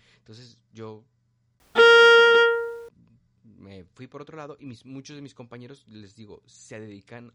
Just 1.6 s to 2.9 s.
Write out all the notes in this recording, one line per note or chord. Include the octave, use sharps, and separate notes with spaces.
A#4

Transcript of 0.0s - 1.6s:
Entonces yo